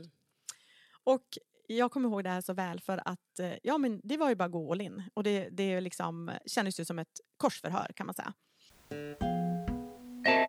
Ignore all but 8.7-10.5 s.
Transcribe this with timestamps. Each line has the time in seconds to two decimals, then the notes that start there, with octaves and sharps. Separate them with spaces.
8.91 D3
9.21 F3 B3 G#4 F5 G5
9.68 B3
10.26 C4 F#4 A#4 D#5 E5 A5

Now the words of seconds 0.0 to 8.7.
Mm. Och jag kommer ihåg det här så väl för att eh, ja, men det var ju bara gå all in. Och det, det liksom, kändes ju som ett korsförhör kan man säga.